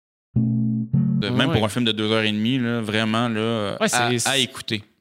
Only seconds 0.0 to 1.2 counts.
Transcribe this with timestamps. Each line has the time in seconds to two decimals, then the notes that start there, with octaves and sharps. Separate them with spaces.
0.36 B2 A3 C#4
0.93 C#3 F#3 A3